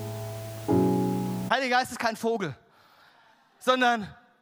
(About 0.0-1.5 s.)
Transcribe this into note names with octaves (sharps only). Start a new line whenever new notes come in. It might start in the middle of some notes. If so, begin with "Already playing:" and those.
Already playing: A2 G#3
B2 F#3 C#4 E4 G#4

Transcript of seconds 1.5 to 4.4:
Heilige Geist ist kein Vogel, sondern